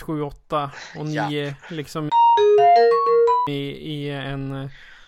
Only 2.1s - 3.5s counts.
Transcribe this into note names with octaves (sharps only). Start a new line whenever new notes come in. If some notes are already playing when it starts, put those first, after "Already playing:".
A#5
G#4
F5
A#4
C#6
A#4
B5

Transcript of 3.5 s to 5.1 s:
i, i en... eh,